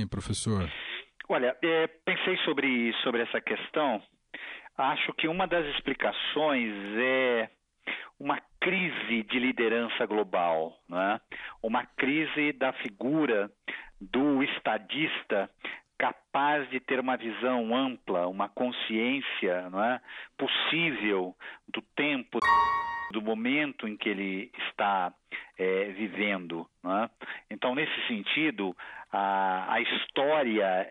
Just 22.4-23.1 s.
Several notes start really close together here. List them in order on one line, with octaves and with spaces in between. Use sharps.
C#6 A#6 A#5